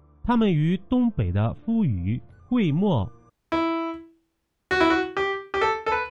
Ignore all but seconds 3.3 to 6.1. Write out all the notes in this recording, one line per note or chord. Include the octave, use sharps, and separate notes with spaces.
E4
F#4
E4
F#4
G4
G4
A4
A4
B4